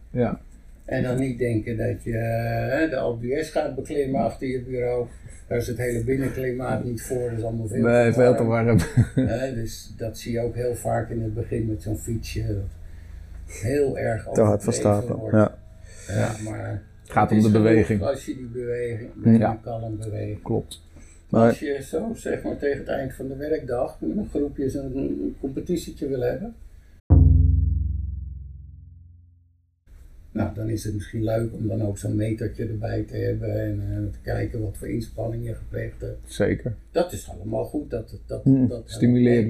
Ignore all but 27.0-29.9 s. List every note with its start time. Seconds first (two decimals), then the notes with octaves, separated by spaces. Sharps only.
27.10 C2 F2 D3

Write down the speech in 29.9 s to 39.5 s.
Nou, dan is het misschien leuk om dan ook zo'n metertje erbij te hebben en eh, te kijken wat voor inspanning je gepleegd hebt. Zeker. Dat is allemaal goed, dat, dat, Mm, dat Stimuleert